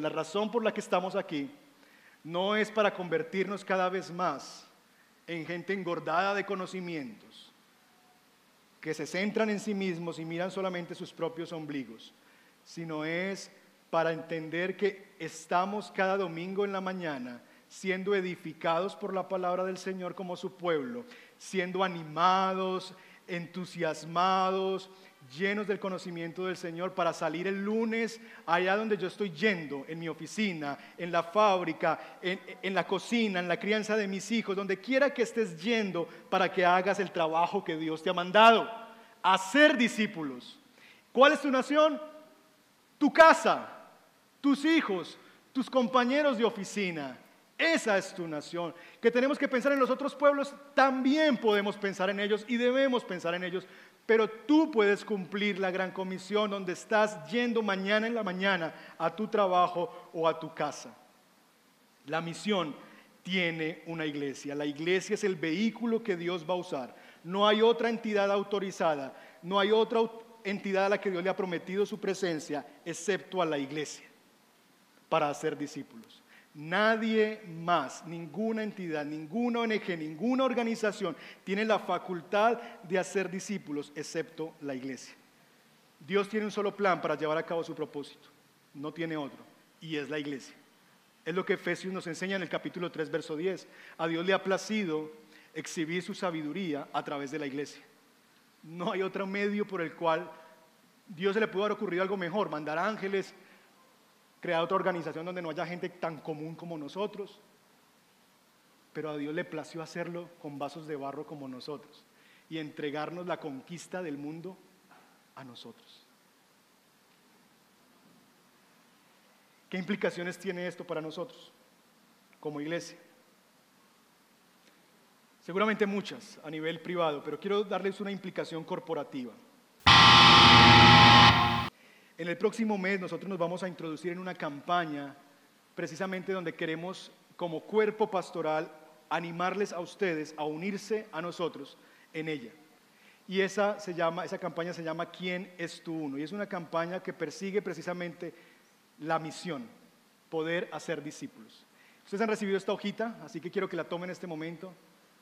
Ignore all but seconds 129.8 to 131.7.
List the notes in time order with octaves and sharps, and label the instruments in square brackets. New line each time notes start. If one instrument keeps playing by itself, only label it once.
[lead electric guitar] E2 A#2